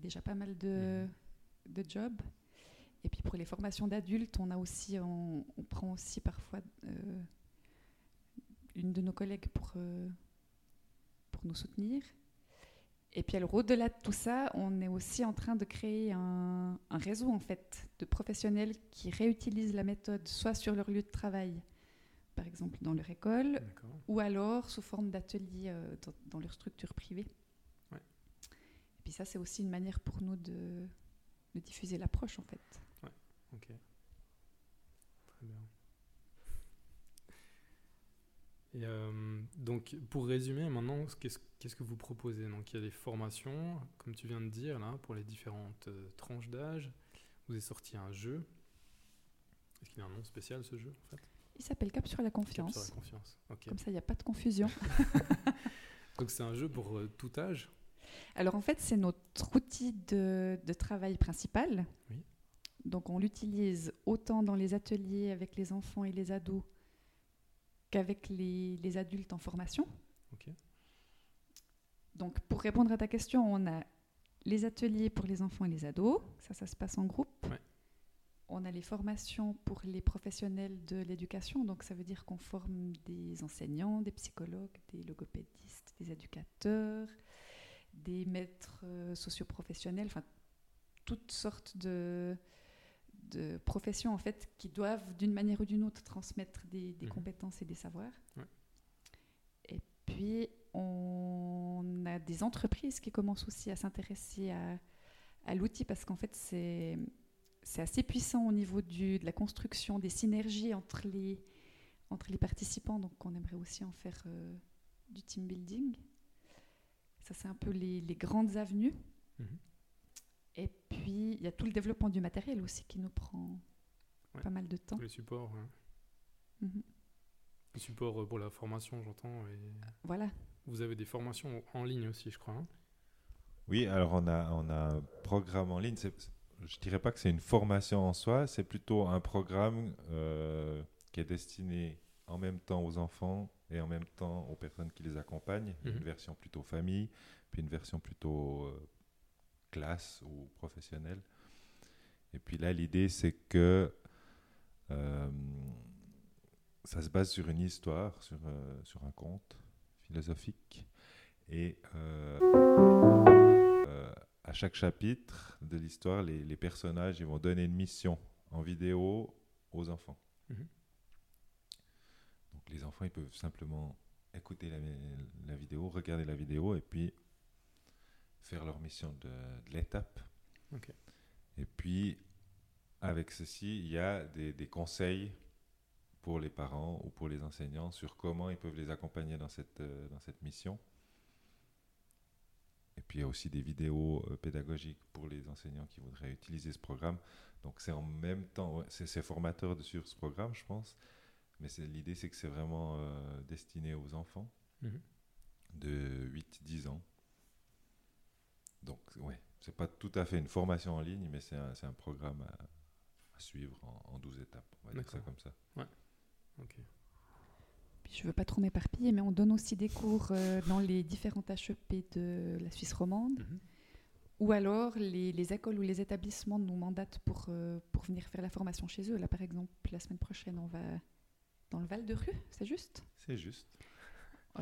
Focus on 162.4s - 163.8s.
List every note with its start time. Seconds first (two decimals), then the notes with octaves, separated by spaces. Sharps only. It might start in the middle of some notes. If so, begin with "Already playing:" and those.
Already playing: F#4
162.54 C4
162.77 G3
163.02 A2
163.26 F#4